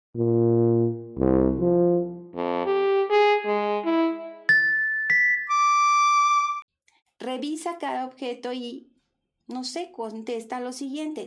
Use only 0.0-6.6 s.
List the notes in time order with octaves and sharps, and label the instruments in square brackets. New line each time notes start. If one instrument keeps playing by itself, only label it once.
[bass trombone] A#2
C2
F3
[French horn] F2
G4
G#4
G#3
E4
[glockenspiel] A6
B6
[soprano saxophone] D6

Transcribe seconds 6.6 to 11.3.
Revisa cada objeto y, no sé, contesta lo siguiente.